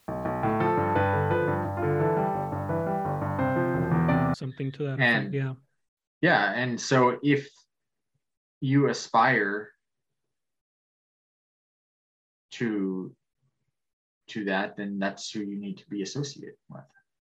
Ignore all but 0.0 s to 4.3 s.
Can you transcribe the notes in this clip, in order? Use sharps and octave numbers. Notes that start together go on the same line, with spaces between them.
B1
B1
A2
F3 A4
G2
G2 B4
D3
F3 B4
G2
G2
F4
D3
E3 A4
G3
G1
G2
E3 B4
G3
G1
G2
C3 C5
F3
E1
E2
C3 D5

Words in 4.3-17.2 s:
Something to that And- effect. Yeah. Yeah, and so if you aspire to to that, then that's who you need to be associated with.